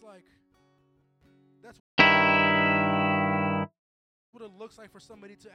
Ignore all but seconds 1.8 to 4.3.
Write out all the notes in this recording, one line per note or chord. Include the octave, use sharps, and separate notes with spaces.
G2 D#3 E4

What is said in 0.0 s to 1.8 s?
like. That's